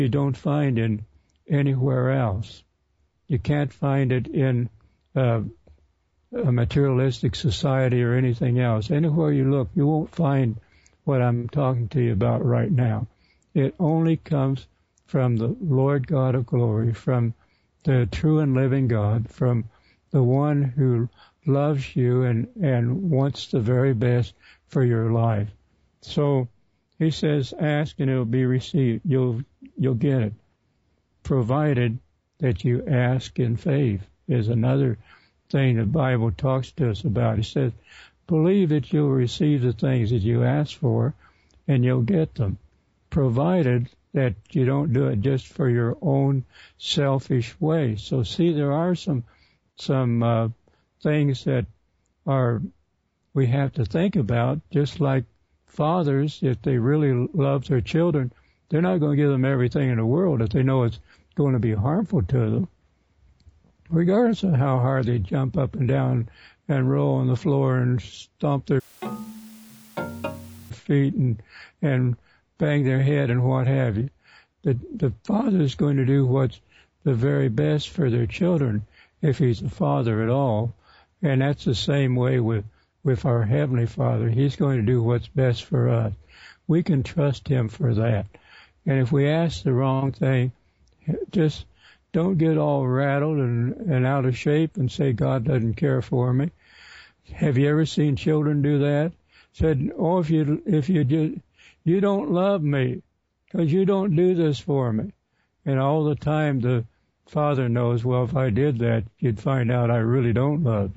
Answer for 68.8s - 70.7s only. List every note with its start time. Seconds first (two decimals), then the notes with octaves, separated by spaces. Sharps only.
69.02 C#2 A3 F#4 D#6
69.97 F#2 D3 F3 A#3 F5
70.24 C#4 D#4 G#4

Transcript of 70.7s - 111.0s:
feet and, and bang their head and what have you. The, the father is going to do what's the very best for their children if he's a father at all. And that's the same way with, with our Heavenly Father. He's going to do what's best for us we can trust Him for that. And if we ask the wrong thing, just don't get all rattled and, and out of shape and say God doesn't care for me. Have you ever seen children do that? Said, oh, if you, if you do, you don't love me because you don't do this for me. And all the time the father knows, well, if I did that, you'd find out I really don't love